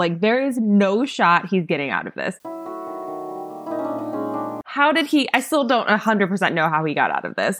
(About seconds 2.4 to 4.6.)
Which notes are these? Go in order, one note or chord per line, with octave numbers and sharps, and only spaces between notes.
F#3 E4
A3 F#4
D#3
D#3
G3
A#3
A#2 D#4 E4
C#4
D4
A#2
D#4
G#3 C#4
D#3 D4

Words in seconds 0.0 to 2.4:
Like there is no shot he's getting out of this.